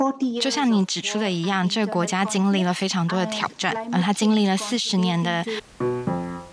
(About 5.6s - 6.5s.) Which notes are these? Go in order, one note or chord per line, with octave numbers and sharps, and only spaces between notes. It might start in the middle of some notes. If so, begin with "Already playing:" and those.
B2
F2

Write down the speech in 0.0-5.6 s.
就像你指出的一样，这个国家经历了非常多的挑战，呃，它经历了四十年的